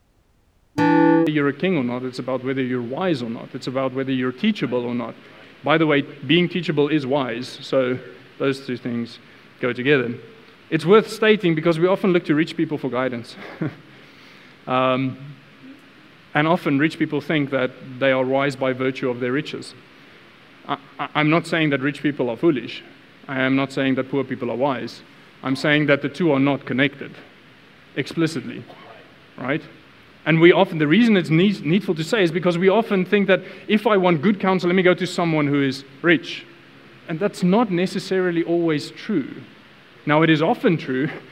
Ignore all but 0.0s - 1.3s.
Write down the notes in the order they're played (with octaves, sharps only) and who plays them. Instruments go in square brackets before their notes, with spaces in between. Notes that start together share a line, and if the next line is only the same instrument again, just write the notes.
[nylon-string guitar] E3 [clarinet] D4